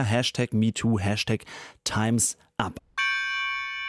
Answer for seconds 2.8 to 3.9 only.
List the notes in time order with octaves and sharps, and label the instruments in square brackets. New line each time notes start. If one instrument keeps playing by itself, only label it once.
[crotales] C#6 G6 A6 C#7 D7 F#7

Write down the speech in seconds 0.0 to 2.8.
Hashtag MeToo, Hashtag Times ab.